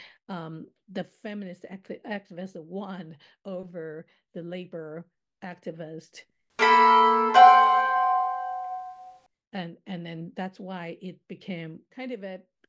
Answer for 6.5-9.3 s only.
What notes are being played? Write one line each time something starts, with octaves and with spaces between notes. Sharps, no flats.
A#3 A4 B5
C5 F#5 G5 C6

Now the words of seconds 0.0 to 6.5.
um, the feminist act activists won over the labor activist.